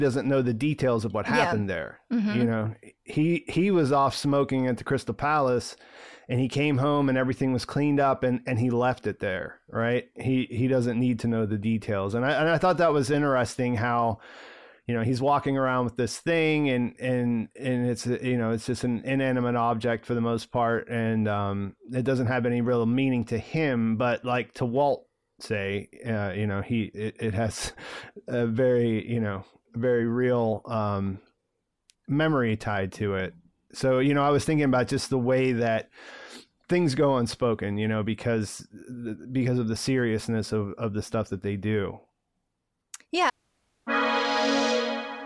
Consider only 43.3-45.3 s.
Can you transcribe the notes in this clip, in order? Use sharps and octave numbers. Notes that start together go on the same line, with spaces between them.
A#3 C#4 B4 D#5 G#5